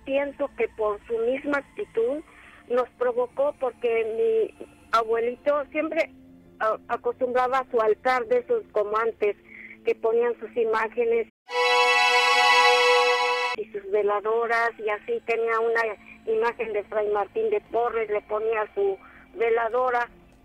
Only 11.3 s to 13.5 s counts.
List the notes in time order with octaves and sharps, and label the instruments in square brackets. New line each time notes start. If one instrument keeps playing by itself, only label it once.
[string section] B4 F#5 G#5 B5 C#6 E6